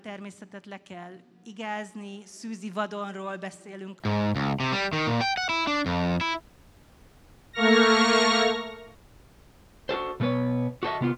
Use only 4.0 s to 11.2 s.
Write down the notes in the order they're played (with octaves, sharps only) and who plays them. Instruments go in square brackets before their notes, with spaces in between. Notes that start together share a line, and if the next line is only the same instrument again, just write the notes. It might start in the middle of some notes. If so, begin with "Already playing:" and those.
[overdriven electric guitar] G#2
C#2
C3
G3
D#3
A#2
G5
F#5
E4
D4
F2
E4
[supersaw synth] A3 A#3 C#6 F6 A#6
[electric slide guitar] F#4 G#4 A4 C5
B2 A3 B3 B4 C#5
F#4 G4 A4 C5 D#5 E5
C3 B3 F4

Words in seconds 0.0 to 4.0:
természetet le kell igázni, szűzi vadonról beszélünk,